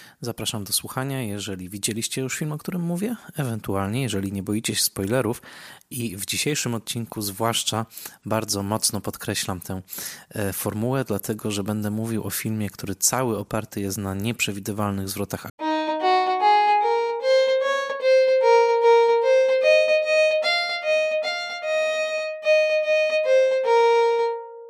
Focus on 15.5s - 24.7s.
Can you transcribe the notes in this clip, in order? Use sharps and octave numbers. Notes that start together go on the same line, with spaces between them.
D#4
F#4
G#4
A#4
C5
C#5
C5
A#4
A#4
C5
D#5
D#5
F5
D#5
F5
D#5
D#5
D#5
C5
A#4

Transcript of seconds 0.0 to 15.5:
Zapraszam do słuchania, jeżeli widzieliście już film, o którym mówię, ewentualnie jeżeli nie boicie się spoilerów i w dzisiejszym odcinku zwłaszcza bardzo mocno podkreślam tę e, formułę, dlatego że będę mówił o filmie, który cały oparty jest na nieprzewidywalnych zwrotach